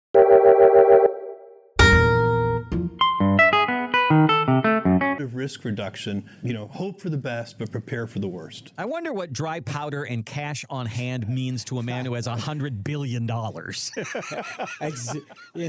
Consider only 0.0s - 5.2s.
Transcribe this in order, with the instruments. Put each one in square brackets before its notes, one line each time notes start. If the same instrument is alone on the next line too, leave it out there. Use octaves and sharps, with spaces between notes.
[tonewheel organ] G4 A#4 C#5 E5 G5
[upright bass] E2 G2 [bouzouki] A#4
[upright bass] A#1 E2
E2 F3
[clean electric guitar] C6
G2
E5
G#4
B3
B4
D#3
A4
C3
A3
F#2
C#4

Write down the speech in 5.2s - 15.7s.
of risk reduction. You know, hope for the best, but prepare for the worst. I wonder what dry powder and cash on hand means to a man who has a $100 billion. You